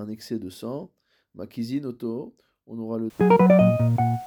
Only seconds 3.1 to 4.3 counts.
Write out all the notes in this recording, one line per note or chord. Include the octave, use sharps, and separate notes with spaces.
F#3 G#4
A#4
F#3 B4
D5
A#2 D#5
A#2
A#2 F#5